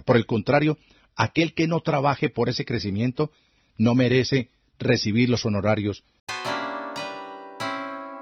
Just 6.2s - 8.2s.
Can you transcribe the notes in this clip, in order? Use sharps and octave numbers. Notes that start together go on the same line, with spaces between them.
B3 F#4 B4 C5 G#5 A5
G3 A#3 C#4 D4 E4
G3 B4 A#5
C4 C#4 E4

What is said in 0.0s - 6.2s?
Por el contrario, aquel que no trabaje por ese crecimiento no merece recibir los honorarios